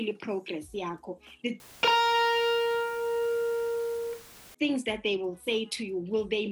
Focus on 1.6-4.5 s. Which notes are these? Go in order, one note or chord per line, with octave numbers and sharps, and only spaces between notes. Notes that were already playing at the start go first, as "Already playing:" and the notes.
A#4 A#5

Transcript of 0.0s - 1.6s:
your progress The